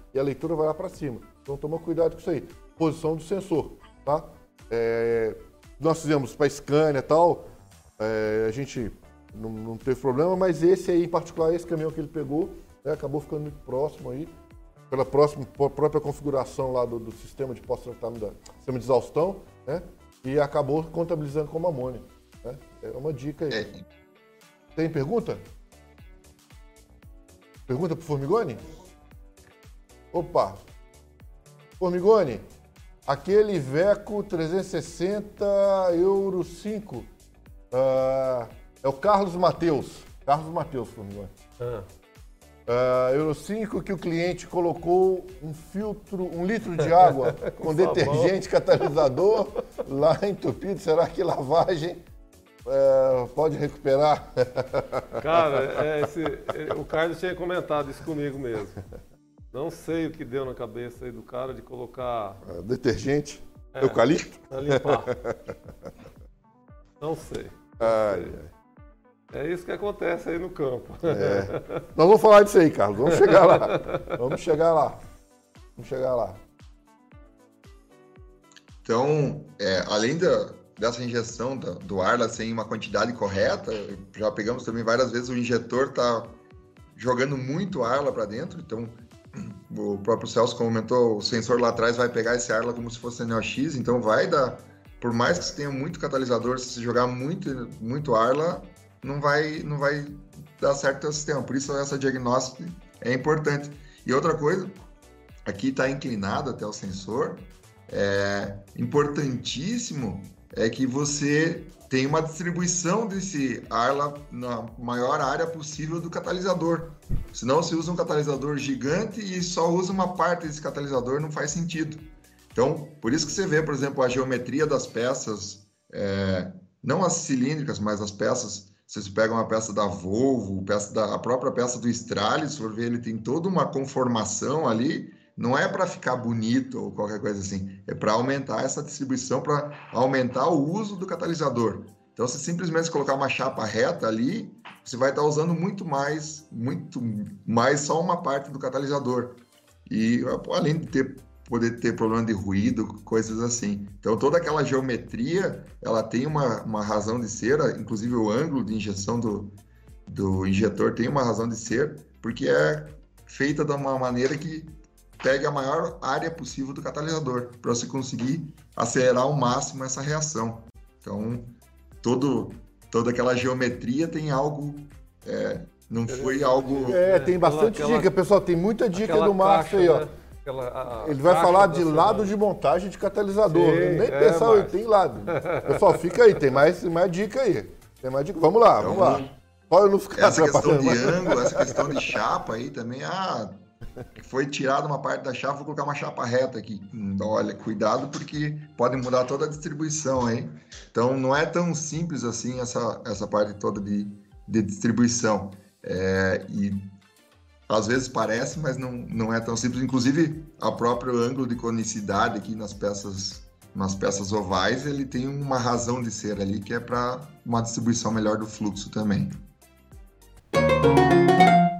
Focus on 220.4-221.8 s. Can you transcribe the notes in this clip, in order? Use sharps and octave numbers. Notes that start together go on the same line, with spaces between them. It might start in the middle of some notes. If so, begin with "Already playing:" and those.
D#2 C#5
C5
C#3 A#4
F#4
F3 F4
F#4
F3 F#5
F5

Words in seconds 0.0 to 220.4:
E a leitura vai lá para cima. Então, toma cuidado com isso aí. Posição do sensor, tá? É, nós fizemos para Scania e tal, é, a gente não, não, teve problema, mas esse aí, em particular, esse caminhão que ele pegou, né, acabou ficando muito próximo aí, pela próxima, própria configuração lá do, do sistema de pós-tratamento, sistema de exaustão, né? E acabou contabilizando como amônia. Né? É uma dica aí. É. Tem pergunta? Pergunta pro Formigone? Opa! Formigone, aquele Veco 360 Euro 5 uh, é o Carlos Mateus. Carlos Mateus, Formigone. Ah. Uh, Euro 5 que o cliente colocou um filtro, um litro de água com, com detergente catalisador lá entupido. Será que lavagem é, pode recuperar? Cara, é, esse, é, o Carlos tinha comentado isso comigo mesmo. Não sei o que deu na cabeça aí do cara de colocar. É, detergente? É, eucalipto? Pra limpar. Não sei. Ai, É isso que acontece aí no campo. É. Nós vamos falar disso aí, Carlos. Vamos chegar lá. Vamos chegar lá. Vamos chegar lá. Então, é, além da, dessa injeção do, ar sem uma quantidade correta. Já pegamos também várias vezes o injetor tá jogando muito ar lá para dentro, então o próprio Celso comentou, o sensor lá atrás vai pegar esse ar lá como se fosse NOx, então vai dar, por mais que você tenha muito catalisador, se jogar muito, muito ar lá, não vai, não vai dar certo o sistema. Por isso essa diagnóstico é importante. E outra coisa, aqui está inclinado até o sensor, é importantíssimo é que você tem uma distribuição desse ar lá na maior área possível do catalisador. Senão você usa um catalisador gigante e só usa uma parte desse catalisador, não faz sentido. Então, por isso que você vê, por exemplo, a geometria das peças, é, não as cilíndricas, mas as peças. Se você pega uma peça da Volvo, peça da, a própria peça do Stralis, for ver, ele tem toda uma conformação ali não é para ficar bonito ou qualquer coisa assim, é para aumentar essa distribuição, para aumentar o uso do catalisador. Então, se simplesmente colocar uma chapa reta ali, você vai estar usando muito mais, muito mais só uma parte do catalisador. E além de ter, poder ter problema de ruído, coisas assim. Então, toda aquela geometria, ela tem uma, uma razão de ser, inclusive o ângulo de injeção do, do injetor tem uma razão de ser, porque é feita de uma maneira que pegue a maior área possível do catalisador, para você conseguir acelerar ao máximo essa reação. Então, todo, toda aquela geometria tem algo é, Não foi algo. É, tem bastante aquela- dica, pessoal. Tem muita dica do Márcio caixa, aí, ó. né? Aquela- a- a Ele vai falar de semana. lado de montagem de catalisador. Sim, Nem é, pensar, Márcio. tem lado. Pessoal, fica aí, tem mais, mais dica aí. Tem mais dica. Vamos lá, vamos lá. Eu não ficar Essa questão de mas- ângulo, essa questão de chapa aí também, ah, foi tirada uma parte da chapa, vou colocar uma chapa reta aqui. Hum, Olha, cuidado porque pode mudar toda a distribuição aí. Então não é tão simples assim essa, essa parte toda de, de distribuição. É, e às vezes parece, mas não, não é tão simples. Inclusive, a próprio ângulo de conicidade aqui nas peças nas peças ovais, ele tem uma razão de ser ali, que é para uma distribuição melhor do fluxo também.